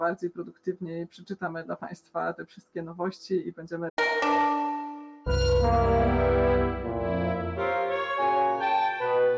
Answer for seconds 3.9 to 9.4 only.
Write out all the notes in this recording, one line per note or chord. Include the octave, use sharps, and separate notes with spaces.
A#4
D4
C2 F#2 B4 F6
G3 A#3 E4
B3
F2 A#2 E4
C4 F4 G4 A#4 C#5
C#5
A#2 C#3 F#4 G#5
G5 A5
B2 B4